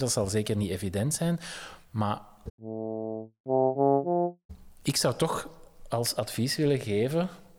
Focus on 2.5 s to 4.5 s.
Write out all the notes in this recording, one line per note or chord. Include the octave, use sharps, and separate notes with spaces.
A2
C3
C#3
F3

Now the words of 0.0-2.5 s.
Dat zal zeker niet evident zijn. Maar